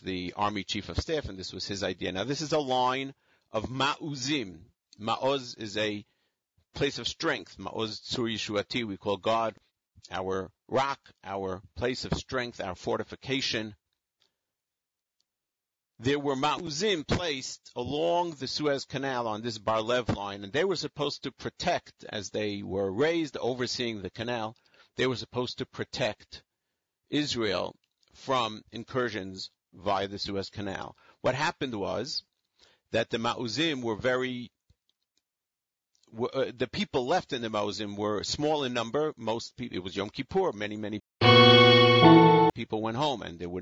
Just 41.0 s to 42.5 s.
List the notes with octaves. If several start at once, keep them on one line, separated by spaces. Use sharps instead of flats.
A#2 B3 F#4 C#6
D#3 E3 E4 A4 F#5 A5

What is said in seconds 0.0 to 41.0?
the army chief of staff, and this was his idea. Now, this is a line of ma'uzim. Ma'oz is a place of strength. Ma'oz Tzur Yeshuati, we call God our rock, our place of strength, our fortification. There were ma'uzim placed along the Suez Canal on this Barlev line, and they were supposed to protect, as they were raised overseeing the canal, they were supposed to protect Israel from incursions via the Suez Canal. What happened was that the ma'uzim were very uh, the people left in the Ma'uzim were small in number. Most people, it was Yom Kippur. Many, many